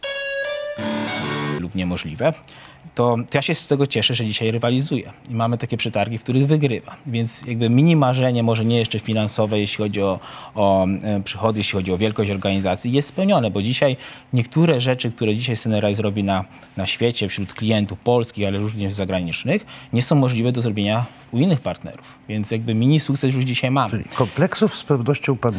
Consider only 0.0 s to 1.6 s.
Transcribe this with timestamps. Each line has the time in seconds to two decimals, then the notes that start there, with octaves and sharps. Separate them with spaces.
0.04 C#5
0.45 D5
0.78 A2 D4
1.07 A2 F#5
1.22 D3 F#4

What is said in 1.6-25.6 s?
lub niemożliwe, to, to ja się z tego cieszę, że dzisiaj rywalizuje. I mamy takie przetargi, w których wygrywa. Więc jakby mini marzenie, może nie jeszcze finansowe, jeśli chodzi o, o e, przychody, jeśli chodzi o wielkość organizacji, jest spełnione, bo dzisiaj niektóre rzeczy, które dzisiaj Synerise robi na, na świecie, wśród klientów polskich, ale również zagranicznych, nie są możliwe do zrobienia u innych partnerów. Więc jakby mini sukces już dzisiaj mamy. Czyli kompleksów z pewnością pan